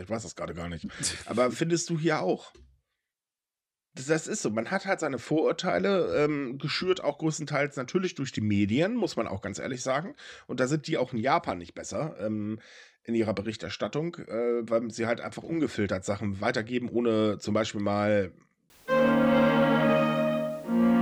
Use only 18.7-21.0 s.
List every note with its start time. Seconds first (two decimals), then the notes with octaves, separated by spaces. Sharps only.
18.88 D#3 A#3 C#4 C5
19.32 C5
19.76 D#5
20.64 F3 A#3 C#4